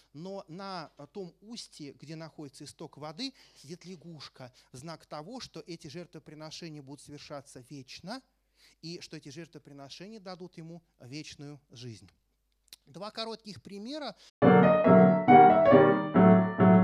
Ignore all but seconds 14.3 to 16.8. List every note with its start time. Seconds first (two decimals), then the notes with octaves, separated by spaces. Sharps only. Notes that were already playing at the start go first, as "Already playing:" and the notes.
14.42 D3 F#3 A#3 D5
14.63 D#5
14.84 D3 F#3 A#3 E5
15.27 D#3 G3 A#3 F#5
15.50 E5
15.65 C#5
15.71 D#3 G3 A#3 D5
16.14 A2 F#3 A3
16.58 A2 F#3 A3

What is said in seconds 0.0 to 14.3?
но на том устье, где находится исток воды, сидит лягушка. Знак того, что эти жертвоприношения будут совершаться вечно, и что эти жертвоприношения дадут ему вечную жизнь. Два коротких примера